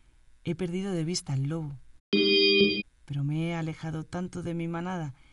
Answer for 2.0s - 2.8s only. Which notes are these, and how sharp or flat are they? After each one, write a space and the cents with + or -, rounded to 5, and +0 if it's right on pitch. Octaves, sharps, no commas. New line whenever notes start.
G#3 -20 D#4 +0 G4 +15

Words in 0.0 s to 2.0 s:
He perdido de vista al lobo,